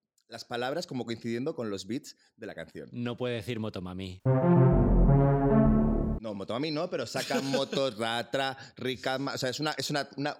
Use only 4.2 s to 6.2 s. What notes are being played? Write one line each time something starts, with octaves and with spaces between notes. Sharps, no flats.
C3
F3
C3
G1
F1
C#3
A3
D1